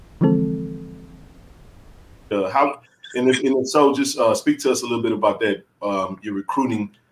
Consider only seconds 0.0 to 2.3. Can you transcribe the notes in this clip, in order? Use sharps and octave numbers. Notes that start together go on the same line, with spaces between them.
D3 E3 F3 G#3 C4 A4